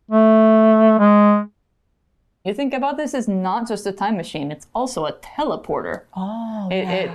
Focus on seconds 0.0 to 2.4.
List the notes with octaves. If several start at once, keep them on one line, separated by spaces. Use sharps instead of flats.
A3
G#3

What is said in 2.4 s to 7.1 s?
You think about this, it's not just a time machine, it's also a teleporter. Oh, It, yeah.